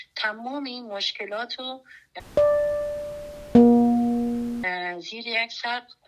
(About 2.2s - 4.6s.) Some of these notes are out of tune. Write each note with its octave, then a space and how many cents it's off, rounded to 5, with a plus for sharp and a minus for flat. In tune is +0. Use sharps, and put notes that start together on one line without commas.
D5 +5
A#3 +35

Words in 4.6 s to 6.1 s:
زیر یک سر